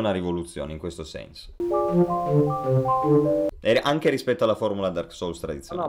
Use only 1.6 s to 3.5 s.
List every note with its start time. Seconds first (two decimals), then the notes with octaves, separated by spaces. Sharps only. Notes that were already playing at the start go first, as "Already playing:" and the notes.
Already playing: F4
1.70 G#4 D5 G#5 D6
1.89 F3 C5
2.08 F5 C6
2.27 D3 C5
2.47 G5 D6
2.66 C3 C5
2.85 G5 C6
3.03 D3 D#4
3.24 B4 D5